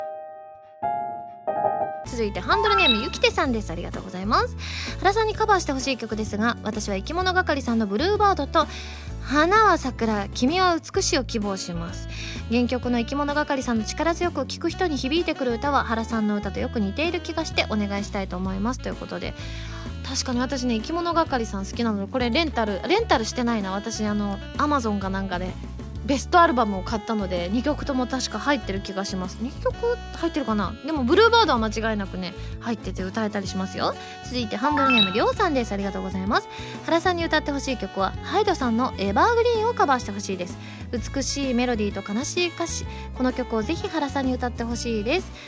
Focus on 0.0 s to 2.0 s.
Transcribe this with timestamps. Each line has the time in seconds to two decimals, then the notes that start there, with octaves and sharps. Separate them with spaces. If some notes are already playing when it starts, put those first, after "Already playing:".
Already playing: D#5 G5
0.82 F5 G#5
1.47 D#5 G5
1.56 F5 G#5
1.64 D#5 G5
1.80 D#5 G5